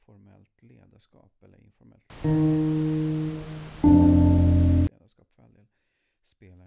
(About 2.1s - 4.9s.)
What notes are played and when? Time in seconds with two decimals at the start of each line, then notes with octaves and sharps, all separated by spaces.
2.24 D#3
3.84 F1 F2 D4